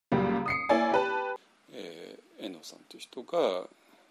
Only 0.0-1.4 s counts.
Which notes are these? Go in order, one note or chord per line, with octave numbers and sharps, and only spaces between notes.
C#2 A#2 F#3 G3 A#3
D#6 C7 C#7
A#3 E4 C#5 D5 G#5
G4 B4 A5